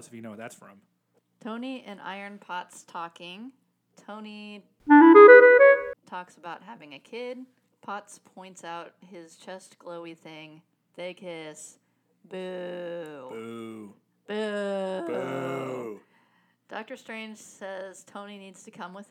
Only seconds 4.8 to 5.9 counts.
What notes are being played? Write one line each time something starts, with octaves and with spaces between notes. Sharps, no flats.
D4
E4
G#4
B4
B4
C#5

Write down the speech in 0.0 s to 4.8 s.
us if you know what that's from. Tony and Iron Potts talking. Tony